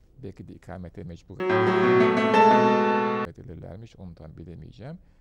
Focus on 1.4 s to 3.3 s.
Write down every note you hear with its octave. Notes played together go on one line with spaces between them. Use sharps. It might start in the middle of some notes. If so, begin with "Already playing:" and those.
Already playing: F#3
A2
F#3
B2
A3
A3
G#3 A4 A5
B2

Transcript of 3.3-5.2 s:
edilirlermiş. Ondan bilemeyeceğim.